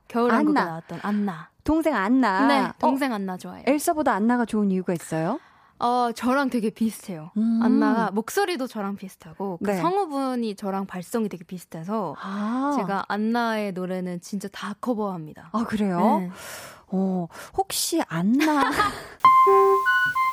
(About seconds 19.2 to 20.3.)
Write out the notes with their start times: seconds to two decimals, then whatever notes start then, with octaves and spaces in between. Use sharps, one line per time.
19.25 C6
19.46 G4
19.86 F#6
20.15 C6